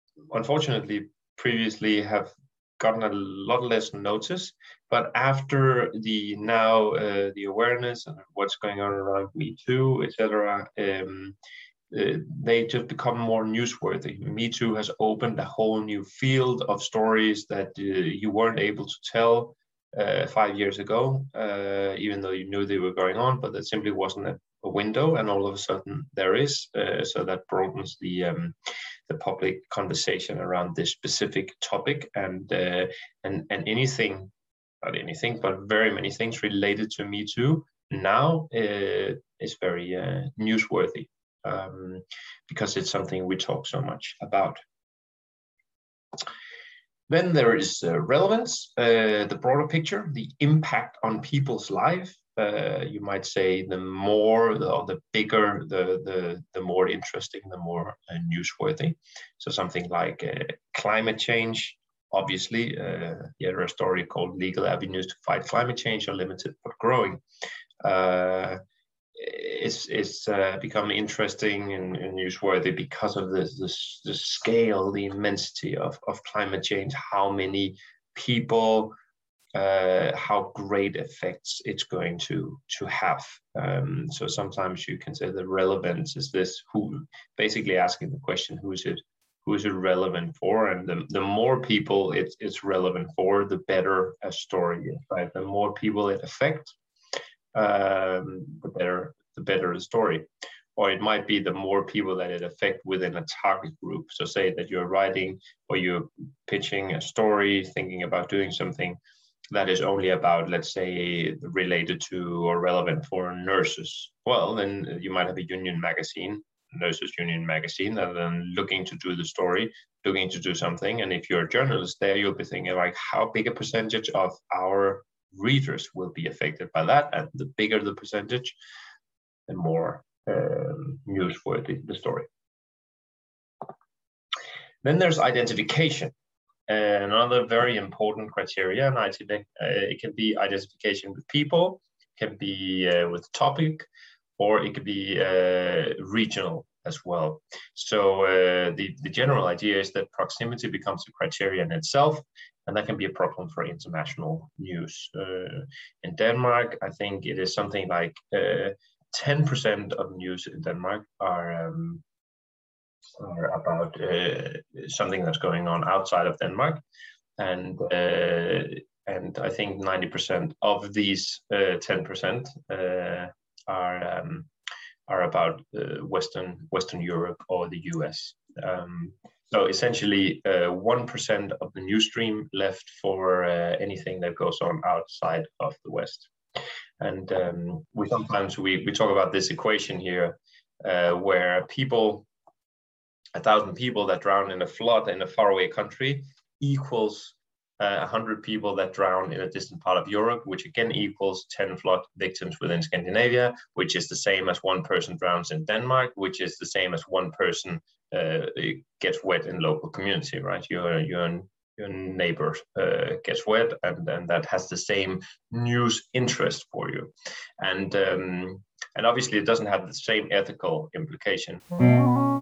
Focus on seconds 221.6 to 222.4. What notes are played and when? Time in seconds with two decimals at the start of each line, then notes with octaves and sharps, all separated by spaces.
221.71 F3
221.79 B2 F#3
221.89 A3
221.98 C#4
222.06 B3
222.16 C#4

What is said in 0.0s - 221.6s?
unfortunately previously have gotten a lot less notice. But after the now uh, the awareness and what's going on around me too etc um, uh, they just become more newsworthy. Me too has opened a whole new field of stories that uh, you weren't able to tell uh, five years ago, uh, even though you knew they were going on, but that simply wasn't a, a window, and all of a sudden there is. Uh, so that broadens the um, the public conversation around this specific topic, and uh, and and anything, not anything, but very many things related to Me Too now uh, is very uh, newsworthy um, because it's something we talk so much about. Then there is uh, relevance, uh, the broader picture, the impact on people's life. Uh, you might say the more, the, the bigger, the, the, the more interesting, the more uh, newsworthy. So something like uh, climate change, obviously, uh, here a story called Legal Avenues to Fight Climate Change are limited but growing. Uh, it's it's uh, become interesting and, and, newsworthy because of the, the, the scale, the immensity of, of climate change, how many people, uh, how great effects it's going to to have. Um, so sometimes you can say the relevance is this who basically asking the question who is it who is it relevant for and the, the more people it's, it's relevant for the better a story is right the more people it affects um, the better the better the story. Or it might be the more people that it affect within a target group. So say that you're writing or you're pitching a story, thinking about doing something that is only about, let's say, related to or relevant for nurses. Well, then you might have a union magazine, Nurses Union magazine, and then looking to do the story, looking to do something. And if you're a journalist there, you'll be thinking like, how big a percentage of our readers will be affected by that. And the bigger the percentage, the more um, newsworthy the story. Then there's identification. Another very important criteria in ITV, uh, it can be identification with people, can be uh, with topic, or it could be uh, regional as well. So uh, the, the general idea is that proximity becomes a criterion itself, and that can be a problem for international news. Uh, in Denmark, I think it is something like 10% uh, of news in Denmark are um, are about uh, something that's going on outside of Denmark, and uh, and I think 90% of these 10% uh, are um, are about Western Western Europe or the US. Um, so essentially, one of the news stream left for uh, anything that goes on outside of the West. And um, we sometimes we, we talk about this equation here, uh, where people, a thousand people that drown in a flood in a faraway country, equals uh, 100 people that drown in a distant part of Europe, which again equals 10 flood victims within Scandinavia, which is the same as one person drowns in Denmark, which is the same as one person uh, gets wet in local community, right? Your, your, your neighbor uh, gets wet, and, and that has the same news interest for you. And um, and obviously, it doesn't have the same ethical implication.